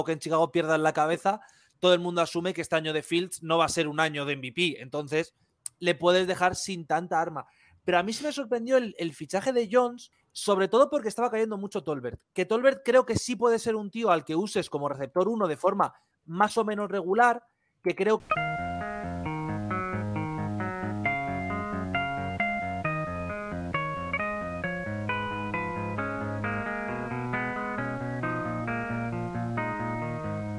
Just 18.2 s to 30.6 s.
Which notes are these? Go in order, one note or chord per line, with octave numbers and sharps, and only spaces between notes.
D#5
D#3 F5
F2
G#3
F2
D#3
G#2
F#3
G#2
D#3
G#2
F#3
G#2
C#3 F5
F#2
G#3
F#2
C#3 F5
F#2
G#3 F5
F#2
D#3 D#5
F2
G#3
F2
D#3 C#5
F2
C#5
G#3 D#5
F2
F3 C#5
G#2
G#3 B4
G#2
F3 B4
G#2
G#3 C#4
G#2
G#3 A#3
G#3
B2
B2
G#3 B3
G#3
B2 C#4
B2
F3 D#4
A#2
G#3 A#3
A#2
F3
A#2
G#3 D#4
A#2
D#3
G#2